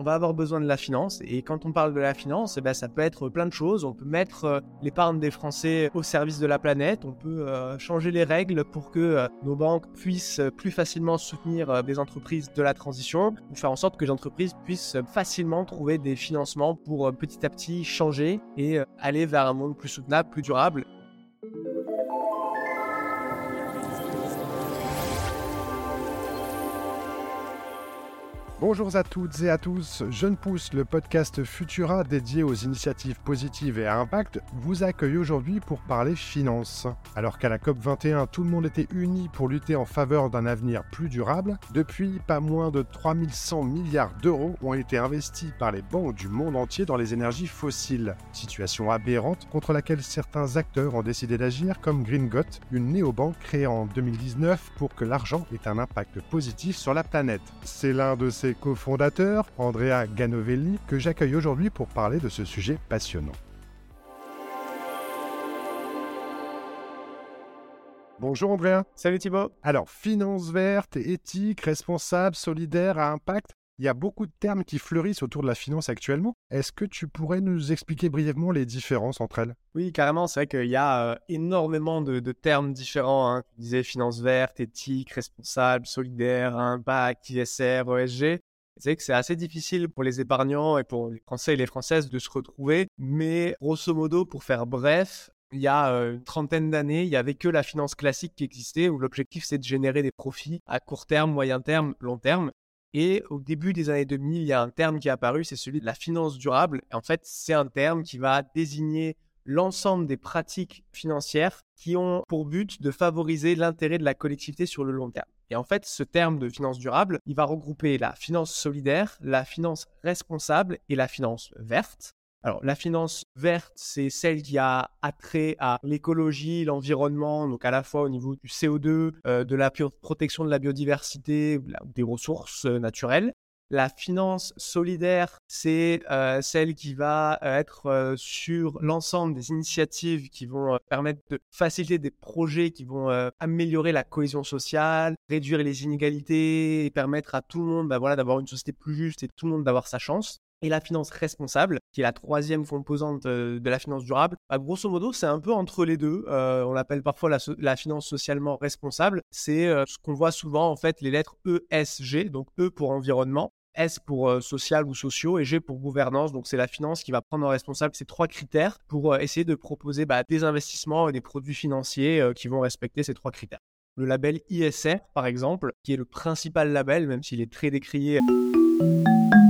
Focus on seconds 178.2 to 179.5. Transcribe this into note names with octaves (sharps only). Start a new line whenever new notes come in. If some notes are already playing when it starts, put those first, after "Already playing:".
Already playing: B3
F#4
E4
E3
A3
G#3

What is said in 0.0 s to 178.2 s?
on va avoir besoin de la finance. Et quand on parle de la finance, eh ben, ça peut être plein de choses. On peut mettre euh, l'épargne des Français au service de la planète. On peut euh, changer les règles pour que euh, nos banques puissent plus facilement soutenir des entreprises de la transition ou faire en sorte que les entreprises puissent facilement trouver des financements pour petit à petit changer et aller vers un monde plus soutenable, plus durable Bonjour à toutes et à tous, Jeune Pousse, le podcast Futura dédié aux initiatives positives et à impact, vous accueille aujourd'hui pour parler finance. Alors qu'à la COP21, tout le monde était uni pour lutter en faveur d'un avenir plus durable, depuis, pas moins de 3100 milliards d'euros ont été investis par les banques du monde entier dans les énergies fossiles. Situation aberrante contre laquelle certains acteurs ont décidé d'agir, comme Gringot, une néobanque créée en 2019 pour que l'argent ait un impact positif sur la planète. Cofondateur, Andrea Ganovelli, que j'accueille aujourd'hui pour parler de ce sujet passionnant. Bonjour Andrea. Salut Thibault. Alors, finance verte, éthique, responsable, solidaire, à impact, il y a beaucoup de termes qui fleurissent autour de la finance actuellement. Est-ce que tu pourrais nous expliquer brièvement les différences entre elles? Oui, carrément. C'est vrai qu'il y a euh, énormément de, termes différents. Hein. Tu disais finance verte, éthique, responsable, solidaire, impact, ISR, ESG. C'est que c'est assez difficile pour les épargnants et pour les Français et les Françaises de se retrouver. Mais grosso modo, pour faire bref, il y a euh, une trentaine d'années, il n'y avait que la finance classique qui existait, où l'objectif c'est de générer des profits à court terme, moyen terme, long terme. Et au début des années 2000, il y a un terme qui est apparu, c'est celui de la finance durable. En fait, c'est un terme qui va désigner l'ensemble des pratiques financières qui ont pour but de favoriser l'intérêt de la collectivité sur le long terme. Et en fait, ce terme de finance durable, il va regrouper la finance solidaire, la finance responsable et la finance verte. Alors, la finance verte, c'est celle qui a attrait à l'écologie, l'environnement, donc à la fois au niveau du CO2, euh, de la protection de la biodiversité, des ressources euh, naturelles. La finance solidaire, c'est euh, celle qui va être sur l'ensemble des initiatives qui vont permettre de faciliter des projets qui vont améliorer la cohésion sociale, réduire les inégalités et permettre à tout le monde bah, voilà, d'avoir une société plus juste et tout le monde d'avoir sa chance et la finance responsable, qui est la troisième composante euh, de la finance durable. Bah, grosso modo, c'est un peu entre les deux. Euh, on l'appelle parfois la, finance socialement responsable. C'est euh, ce qu'on voit souvent, en fait, les lettres ESG, donc E pour environnement, S pour social ou sociaux et G pour gouvernance. Donc c'est la finance qui va prendre en responsable ces trois critères pour essayer de proposer bah, des investissements et des produits financiers qui vont respecter ces trois critères le label ISR, par exemple, qui est le principal label, même s'il est très décrié